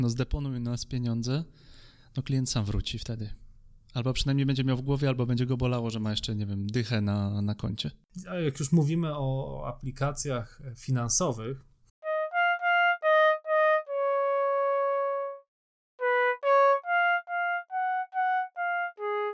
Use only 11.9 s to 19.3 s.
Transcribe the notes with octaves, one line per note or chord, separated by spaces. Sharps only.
D#5
F5
F5
D#5
D#5
C#5
B4
C#5
F5
F5
F#5
F#5
F5
G#4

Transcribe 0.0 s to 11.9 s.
No zdeponuj nas pieniądze, no klient sam wróci wtedy. Albo przynajmniej będzie miał w głowie, albo będzie go bolało, że ma jeszcze, nie wiem, dychę na, na koncie. A jak już mówimy o aplikacjach finansowych,